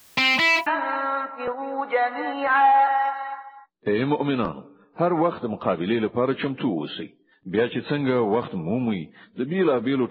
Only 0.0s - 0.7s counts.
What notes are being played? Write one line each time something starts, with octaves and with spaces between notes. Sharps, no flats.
C4
E4